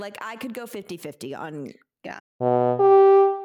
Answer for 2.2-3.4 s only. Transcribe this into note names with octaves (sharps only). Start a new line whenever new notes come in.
B2
G4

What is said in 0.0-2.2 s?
Like I could go 50-50 on Yeah.